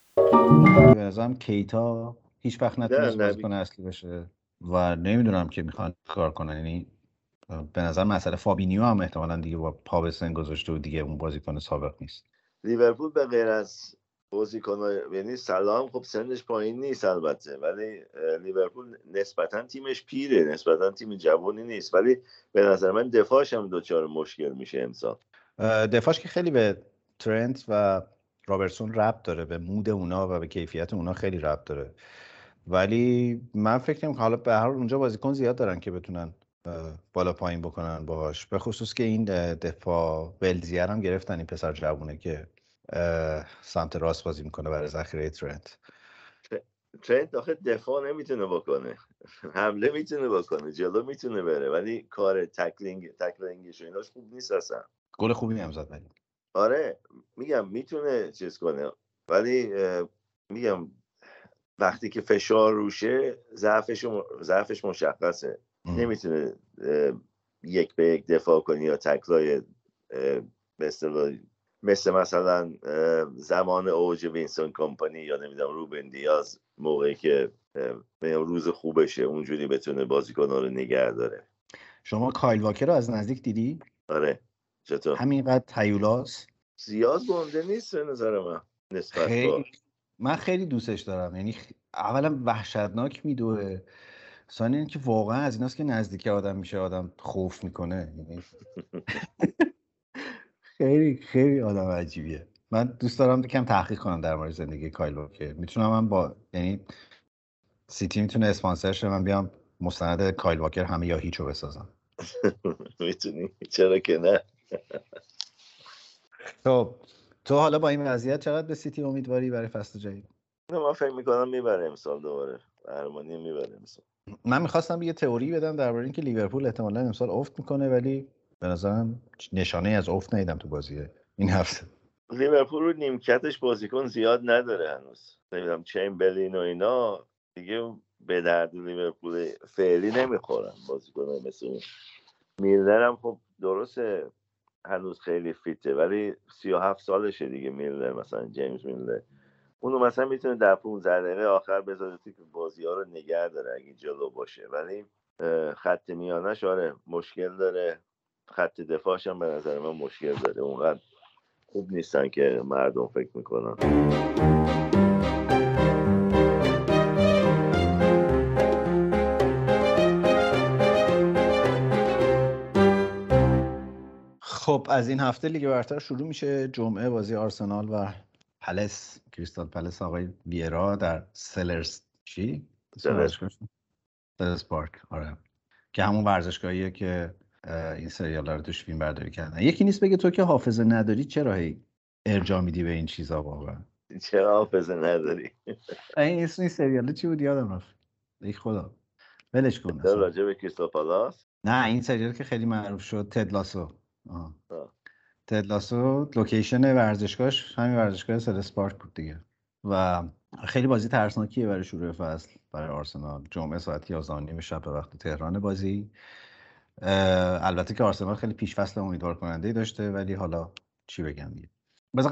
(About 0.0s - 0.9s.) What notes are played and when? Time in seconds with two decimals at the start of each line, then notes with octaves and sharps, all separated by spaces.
0.17 A#4 C#5 D#5
0.32 A#3 F#4 A#5 D6
0.50 D#3
0.63 F#3 D6 C7
0.75 D#2 B2 C#5 E5 D6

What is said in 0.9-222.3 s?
به نظرم کیتا هیچ وقت نتونست بازیکن اصلی بشه و نمی‌دونم که می‌خوان کار کنن. یعنی به نظر مسئله فابینیو هم احتمالا دیگه با پا به سن گذاشته و دیگه اون بازیکن سابق نیست. لیورپول به غیر از بازیکن یعنی سلام خب سنش پایین نیست البته ولی لیورپول نسبتا تیمش پیره نسبتا تیم جوانی نیست. ولی به نظر من دفاعش هم دوچار مشکل میشه امسال. دفاعش که خیلی به ترنت و رابرتسون ربط داره به مود اونا و به کیفیت اونا خیلی ربط داره. ولی من فکر کنم حالا به هر اونجا بازیکن زیاد دارن که بتونن بالا پایین بکنن باهاش. به خصوص که این دفاع ولزیر هم گرفتن این پسر جوونه که سمت راست بازی می‌کنه برای ذخیره ترنت. ترنت داخل دفاع نمی‌تونه بکنه. حمله می‌تونه بکنه جلو می‌تونه بره ولی کار tackling، tackling ش ایناش خوب نیست اصلا. گل خوبی هم زد ولی. آره میگم می‌تونه چیز کنه ولی میگم وقتی که فشار روشه ضعفش ضعفش مشخصه. نمی‌تونه یک به یک دفاع کنی یا تکلای مثل مثل مثلا زمان اوج وینسنت کمپانی یا نمی‌دونم روبن دیاز موقعی که روز خوبشه اونجوری بتونه بازیکن رو نگه داره. شما کایل واکر رو از نزدیک دیدی؟ آره. چطور؟ همینقدر تیولاس؟ زیاد گنده نیست به نظر من نسبت خیلی... من خیلی دوستش دارم. یعنی اولا وحشتناک میدوه. ثانیا اینکه واقعا از ایناست که نزدیک آدم میشه آدم خوف می‌کنه. یعنی خیلی خیلی آدم عجیبیه. من دوست دارم کم تحقیق کنم در مورد زندگی کایل واکر. می‌تونم من با یعنی سیتی می‌تونه اسپانسر شه من بیام مستند کایل واکر همه یا هیچو بسازم. می‌تونی؟ چرا که نه؟ تو تو حالا با این وضعیت چقدر به سیتی امیدواری برای فصل جدید؟ من فکر می‌کنم می‌بره امسال دوباره. قهرمانی می‌بره امسال. من می‌خواستم یه تئوری بدم درباره اینکه لیورپول احتمالا امسال افت می‌کنه ولی به نظرم نشانه از افت ندیدم تو بازی این هفته. لیورپول رو نیمکتش بازیکن زیاد نداره هنوز. نمی‌دونم چمبرلین و اینا. دیگه به درد لیورپول فعلی نمی‌خورن بازیکن مثل اون. میلنر هم خب درسته هنوز خیلی فیته ولی 37 سالشه دیگه میلنر مثلا جیمز میلنر. اونو مثلا می‌تونه در 15 دقیقه آخر بذاره که بازی ها رو نگه داره اگه جلو باشه. ولی خط میانش آره مشکل داره. خط دفاعش هم به نظر من مشکل داره. اونقدر خوب نیستن که مردم فکر می‌کنن. خب از این هفته لیگ برتر شروع میشه. جمعه بازی آرسنال و پالاس. کریستال پالاس آقای ویرا در سلهرست چی؟ سلهرست پارک. آره. که همون ورزشگاهیه که این سریال رو توش فیلم برداری کردن یکی نیست بگه تو که حافظه نداری چرا هی ارجاع میدی به این چیزا واقعا؟ چرا حافظه نداری؟ این اسم این سریال چی بود؟ یادم رفت. ای خدا. ولش کن راجع به پالاس؟ نه این سریال که خیلی معروف شد تدلاسو تدلاسو لوکیشن ورزشگاهش همین ورزشگاه سلس پارک بود دیگه. و خیلی بازی ترسناکیه برای شروع فصل برای آرسنال. جمعه ساعت 11 نیم شب به وقت تهران بازی. البته که آرسنال خیلی پیش فصل امیدوار کننده داشته ولی حالا چی بگم دیگه. بذار